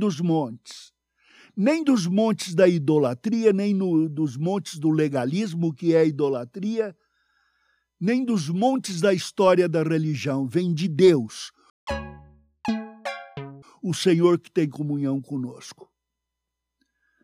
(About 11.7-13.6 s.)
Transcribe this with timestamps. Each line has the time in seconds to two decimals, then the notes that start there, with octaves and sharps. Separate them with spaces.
11.87 D2 C#5 G#5 B5
12.65 A3 G#5
13.05 C#5 F5 G5 G#6
13.37 C#3